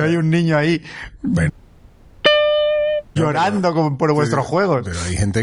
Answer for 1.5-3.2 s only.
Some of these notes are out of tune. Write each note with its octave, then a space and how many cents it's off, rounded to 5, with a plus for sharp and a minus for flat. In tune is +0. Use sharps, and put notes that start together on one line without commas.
D5 +35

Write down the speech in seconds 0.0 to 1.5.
hay un niño ahí Bueno,